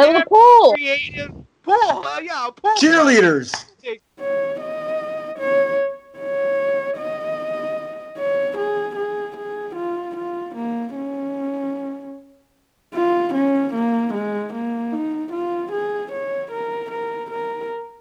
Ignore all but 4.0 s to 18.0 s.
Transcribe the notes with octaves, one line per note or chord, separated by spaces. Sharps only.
C#5
D#5
C#5
C#5
D#5
C#5
G#4
G#4
G#4
F4
F4
A#3
C#4
F4
C#4
A#3
G#3
A#3
D#4
F4
G#4
C#5
A#4
A#4
A#4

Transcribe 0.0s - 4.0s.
It was a pool. creative pool. Uh, yeah, pool. Cheerleaders.